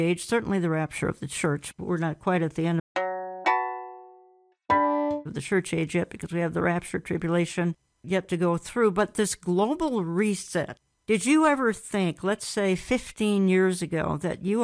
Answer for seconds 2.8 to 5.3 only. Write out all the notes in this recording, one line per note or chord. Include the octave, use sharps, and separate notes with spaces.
F#3
F#4 B4 A5
G3 D4 B5